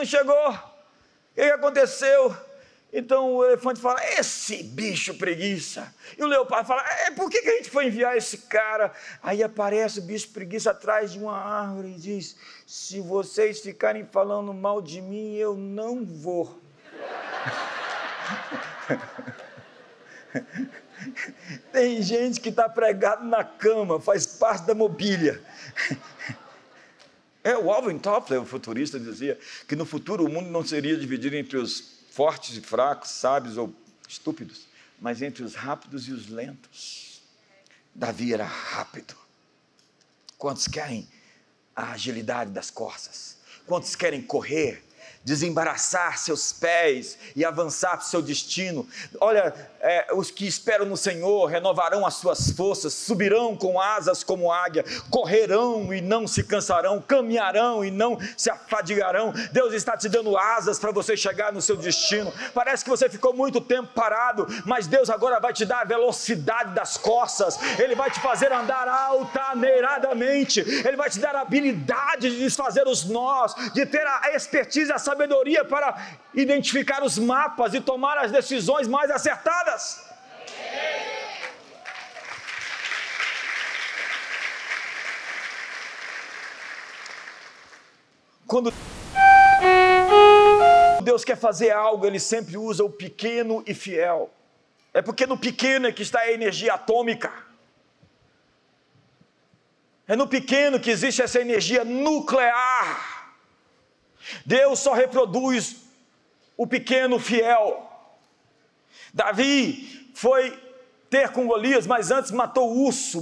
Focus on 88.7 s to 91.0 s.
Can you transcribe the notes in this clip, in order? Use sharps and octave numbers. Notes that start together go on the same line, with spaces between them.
G5
F#4
G#4
F5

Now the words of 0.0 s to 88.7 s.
chegou. O que aconteceu? Então o elefante fala: esse bicho preguiça. E o leopardo fala: é, por que, que a gente foi enviar esse cara? Aí aparece o bicho preguiça atrás de uma árvore e diz: se vocês ficarem falando mal de mim, eu não vou. Tem gente que está pregado na cama, faz parte da mobília. É, o Alvin Toffler, o futurista, dizia que no futuro o mundo não seria dividido entre os fortes e fracos, sábios ou estúpidos, mas entre os rápidos e os lentos. Davi era rápido. Quantos querem a agilidade das corças? Quantos querem correr desembaraçar seus pés e avançar para o seu destino. Olha, é, os que esperam no Senhor renovarão as suas forças, subirão com asas como águia, correrão e não se cansarão, caminharão e não se afadigarão. Deus está te dando asas para você chegar no seu destino. Parece que você ficou muito tempo parado, mas Deus agora vai te dar a velocidade das costas, Ele vai te fazer andar altaneiradamente, Ele vai te dar a habilidade de desfazer os nós, de ter a expertise, a sabedoria sabedoria para identificar os mapas e tomar as decisões mais acertadas. Quando